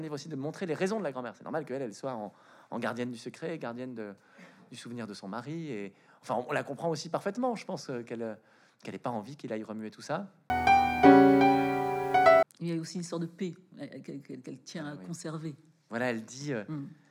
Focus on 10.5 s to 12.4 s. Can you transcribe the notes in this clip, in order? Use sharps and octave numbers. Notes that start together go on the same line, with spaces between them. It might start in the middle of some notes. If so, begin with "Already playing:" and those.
Already playing: E2 B2 F#5
G5
C#3 G3 C#4 F#5
G5
F#5
E5